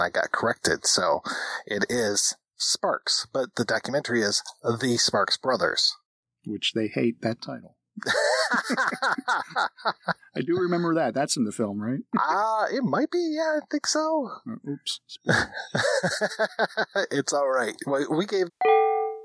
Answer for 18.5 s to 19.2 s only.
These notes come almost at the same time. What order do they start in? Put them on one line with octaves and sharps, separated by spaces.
F#5 A4 G5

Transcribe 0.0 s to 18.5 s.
I got corrected. So it is Sparks, but the documentary is The Sparks Brothers. which they hate that title. I do remember that. That's in the film, right? Ah, it might be. Yeah, I think so. oops. it's all right. We gave